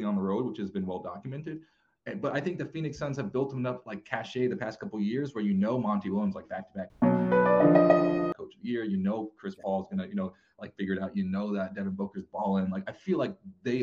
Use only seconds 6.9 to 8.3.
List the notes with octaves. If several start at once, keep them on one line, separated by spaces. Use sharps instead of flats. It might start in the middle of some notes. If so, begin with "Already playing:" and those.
B2 F#3
B4
D5
D3 F3 D#5
D#5
D#5